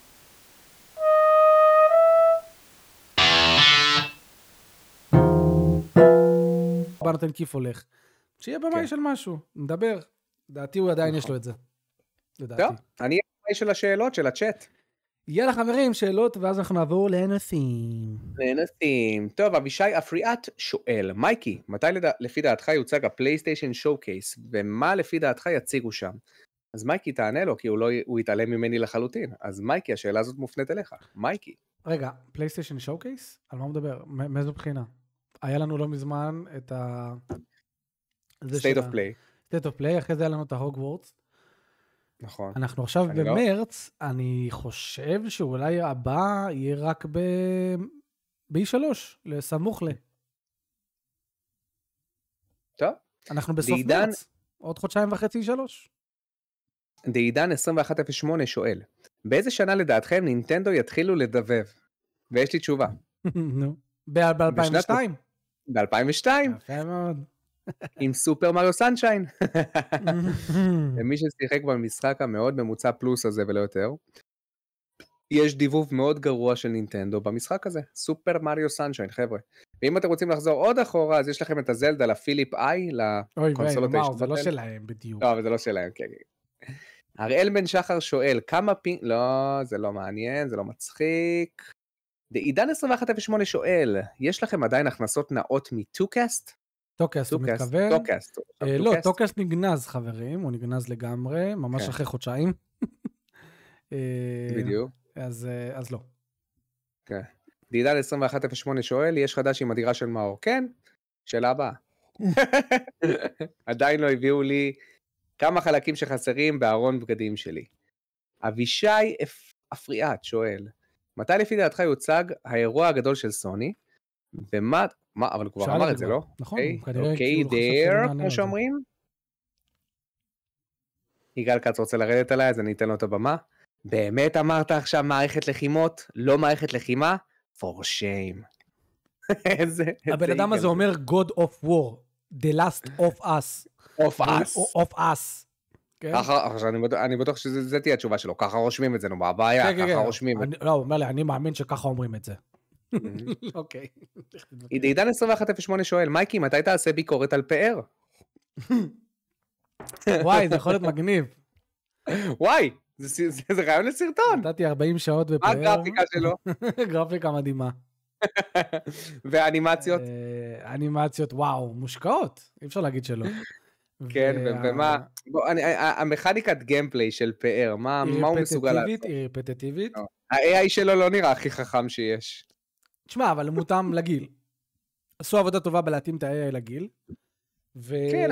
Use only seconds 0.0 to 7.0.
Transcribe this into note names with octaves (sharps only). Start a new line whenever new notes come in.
D#5
E5
E2
D3
E2 D#3 F3
F3 F4 B4 C#5 E5 G#5